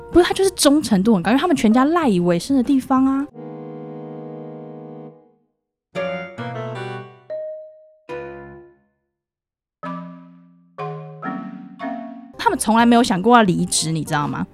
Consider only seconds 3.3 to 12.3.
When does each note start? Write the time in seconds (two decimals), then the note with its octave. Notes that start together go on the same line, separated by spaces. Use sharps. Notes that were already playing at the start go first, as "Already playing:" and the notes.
3.32 D#3 G#3 A#3 B3
5.95 F#2 F3 F#3 D5 F5
6.38 B2 E3 A#3
6.55 A#2 A3
6.75 G3 F#4
7.30 D#5
8.09 C#2 F4 B4
9.83 F3 C4 D#5 B5 D6
10.78 D#3 G#4 D#5 F#5 C6
11.22 F#3 G3 A#3 C4 C#4 E4
11.79 A#3 C4 C#4 E5 F5 C#6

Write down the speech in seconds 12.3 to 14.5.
他们从来没有想过要离职，你知道吗？